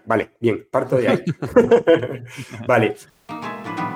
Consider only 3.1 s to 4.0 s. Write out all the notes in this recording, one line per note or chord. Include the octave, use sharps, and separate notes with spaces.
A#3 D#4
B2 G#3 A3 C#5 E5 A5
A2 F3 D4 B4
A#2 D#3 F3 G3 B3 B4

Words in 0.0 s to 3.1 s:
Vale, bien, parto de ahí. vale.